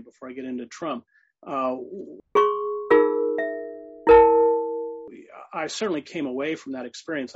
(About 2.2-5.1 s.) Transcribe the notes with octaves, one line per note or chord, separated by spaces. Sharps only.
G#4 C6 C#6
D#4 F4 G#4 A#4 E6
E5
E4 A#4 A5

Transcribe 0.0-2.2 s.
before I get into Trump, uh,